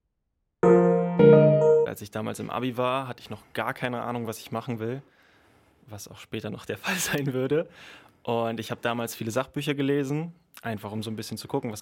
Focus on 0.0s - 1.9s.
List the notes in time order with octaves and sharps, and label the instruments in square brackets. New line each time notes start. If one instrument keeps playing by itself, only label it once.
[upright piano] F3 [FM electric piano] A#4 C5
[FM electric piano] D3 G#3 [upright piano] A#4
[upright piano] D#5
[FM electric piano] A#4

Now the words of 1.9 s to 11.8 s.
Als ich damals im Abi war, hatte ich noch gar keine Ahnung, was ich machen will, was auch später noch der Fall sein würde. Und ich habe damals viele Sachbücher gelesen, einfach um so ein bisschen zu gucken, was